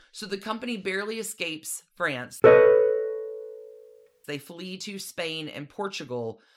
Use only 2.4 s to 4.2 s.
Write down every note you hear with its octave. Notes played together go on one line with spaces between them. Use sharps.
A4 B4 C#5 D#5